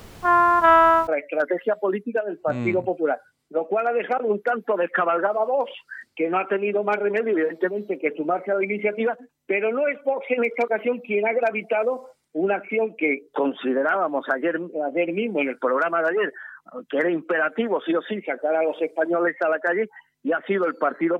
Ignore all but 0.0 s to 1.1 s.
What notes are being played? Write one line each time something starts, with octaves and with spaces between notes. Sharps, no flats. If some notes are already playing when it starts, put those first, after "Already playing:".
F4
E4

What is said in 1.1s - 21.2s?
la estrategia política del Partido mm. Popular, lo cual ha dejado un tanto descabalgada a Vox, que no ha tenido más remedio, evidentemente, que sumarse a la iniciativa, pero no es Vox en esta ocasión quien ha gravitado una acción que considerábamos ayer, ayer mismo en el programa de ayer, que era imperativo sí o sí sacar a los españoles a la calle, y ha sido el Partido